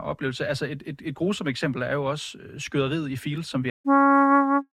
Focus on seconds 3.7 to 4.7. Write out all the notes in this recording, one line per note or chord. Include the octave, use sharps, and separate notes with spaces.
C#4